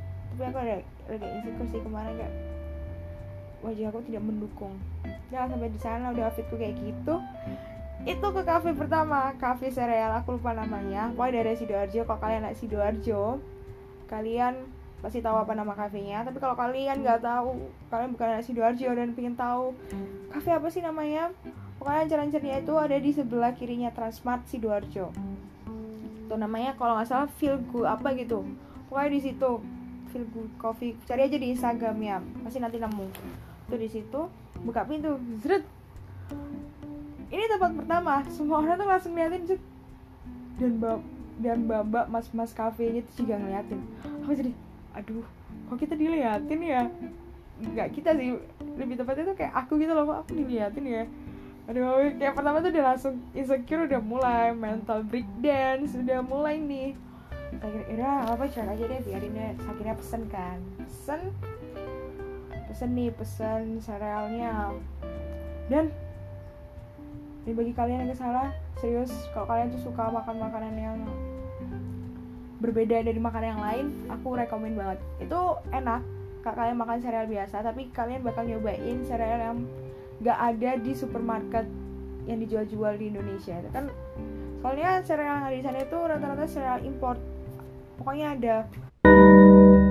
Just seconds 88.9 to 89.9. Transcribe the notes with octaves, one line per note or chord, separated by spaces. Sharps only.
D2 G3 D#4 B4 A#6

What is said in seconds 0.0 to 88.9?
Tapi aku ada ada insecure sih kemarin kayak wajah aku tidak mendukung. Jangan sampai di sana udah outfitku kayak gitu itu ke kafe pertama kafe sereal aku lupa namanya. Pokoknya dari sidoarjo kalau kalian naik sidoarjo kalian pasti tahu apa nama kafenya. Tapi kalau kalian nggak tahu kalian bukan anak sidoarjo dan pengen tahu kafe apa sih namanya pokoknya ancar-ancarnya itu ada di sebelah kirinya Transmart sidoarjo. Itu namanya kalau nggak salah feel good apa gitu. Pokoknya di situ feel good coffee. Cari aja di Instagramnya pasti nanti nemu. Tuh di situ buka pintu zret ini tempat pertama. Semua orang tuh langsung ngeliatin cek dan bab dan babak mas mas kafenya tuh juga ngeliatin. Aku jadi aduh kok kita diliatin ya? Nggak kita sih. Lebih tepatnya tuh kayak aku gitu loh kok aku diliatin ya? Aduh kayak pertama tuh udah langsung insecure udah mulai mental breakdown sudah mulai nih. Akhirnya apa cek aja deh biarin deh akhirnya pesen kan? Pesen? Pesen nih pesen serealnya. Dan ini bagi kalian yang salah serius kalau kalian tuh suka makan makanan yang berbeda dari makanan yang lain aku rekomend banget. Itu enak kak kalian makan sereal biasa tapi kalian bakal nyobain sereal yang gak ada di supermarket yang dijual-jual di Indonesia. Kan soalnya sereal yang ada di sana itu rata-rata sereal import. Pokoknya ada